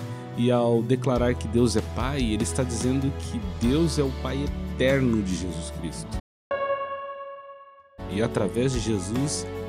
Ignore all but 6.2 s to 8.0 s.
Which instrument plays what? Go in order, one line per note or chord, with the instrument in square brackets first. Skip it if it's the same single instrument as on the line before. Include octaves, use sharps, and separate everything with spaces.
[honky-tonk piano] C#5